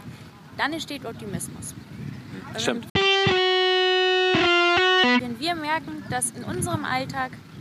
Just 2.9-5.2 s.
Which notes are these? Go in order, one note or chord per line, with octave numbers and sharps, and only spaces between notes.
G4
G4
F#4
E4
F4
F#4
B3